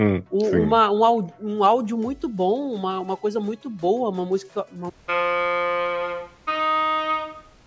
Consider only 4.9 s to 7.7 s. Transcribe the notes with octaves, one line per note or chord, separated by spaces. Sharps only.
F3
D#4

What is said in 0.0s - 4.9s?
um, Sim. uma, um, áudio, um áudio muito bom, uma, uma coisa muito boa, uma, música, uma